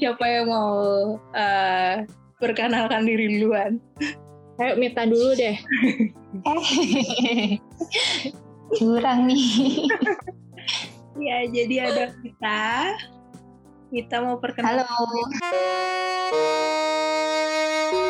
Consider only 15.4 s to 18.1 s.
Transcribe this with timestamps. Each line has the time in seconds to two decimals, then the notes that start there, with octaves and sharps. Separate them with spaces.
15.41 F4
15.52 F#4 C#5
16.31 D#4 A#4
17.92 D#4 F#4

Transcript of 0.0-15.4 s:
Siapa yang mau uh, perkenalkan diri duluan? Ayo Mita dulu deh. Curang nih. ya, jadi ada kita. Kita mau perkenalkan Halo.